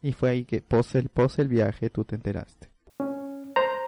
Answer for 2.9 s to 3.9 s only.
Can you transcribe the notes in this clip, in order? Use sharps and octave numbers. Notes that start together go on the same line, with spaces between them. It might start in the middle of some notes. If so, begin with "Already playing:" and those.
C#4
C5 A#5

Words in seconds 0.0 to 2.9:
Y fue ahí que pose el, pose el viaje tú te enteraste.